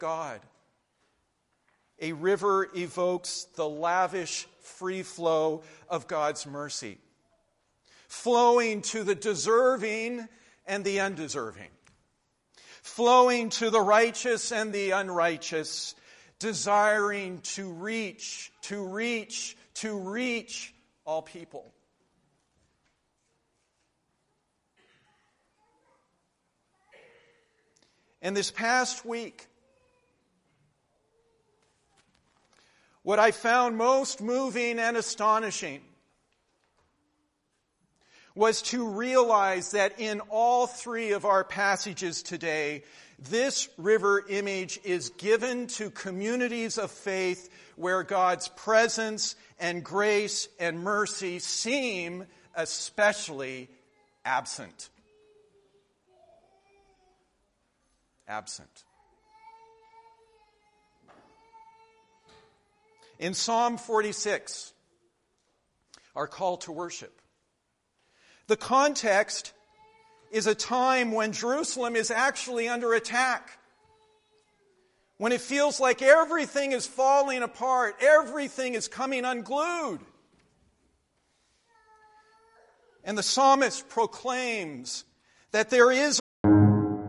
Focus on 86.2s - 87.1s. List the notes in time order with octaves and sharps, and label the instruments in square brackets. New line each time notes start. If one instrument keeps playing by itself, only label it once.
[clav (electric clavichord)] G#2